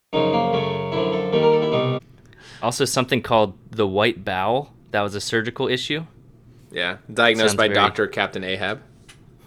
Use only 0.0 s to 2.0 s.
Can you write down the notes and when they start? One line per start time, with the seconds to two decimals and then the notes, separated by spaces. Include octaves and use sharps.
0.13 F#2 C#3 F3 D#4
0.33 A#3
0.53 F#2 C#3 F#3 A3
0.92 F#2 D3 F3 E4
1.12 A4
1.32 D#2 D#3 G3 A4
1.43 A#4
1.52 A4
1.62 E4
1.72 C2 B2 G3 D#4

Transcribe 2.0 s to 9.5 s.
Also, something called the white bowel. That was a surgical issue. Yeah. Diagnosed Sounds by very... Dr. Captain Ahab.